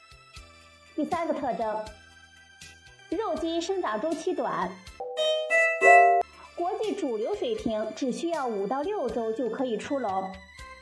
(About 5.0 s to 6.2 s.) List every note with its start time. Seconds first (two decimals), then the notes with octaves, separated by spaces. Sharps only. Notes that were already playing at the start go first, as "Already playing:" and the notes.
Already playing: B4 D5 G5
5.17 D#5
5.49 E5
5.81 G4 A#4 C#5 E5 F5